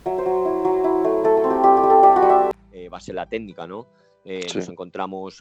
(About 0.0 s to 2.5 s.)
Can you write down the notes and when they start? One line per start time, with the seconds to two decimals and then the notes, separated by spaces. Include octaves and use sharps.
0.06 F#3 E5
0.18 C5
0.26 F#3
0.45 E4
0.65 F#3
0.84 E4
1.04 A3
1.24 A3 A4
1.37 A4
1.44 C4
1.50 G4
1.63 G3 G4
1.77 G4
1.83 G3
1.90 A4
2.03 G3 G4
2.16 F#4
2.22 G3
2.29 E5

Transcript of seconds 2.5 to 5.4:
eh, va a ser la técnica, ¿no? Eh, nos encontramos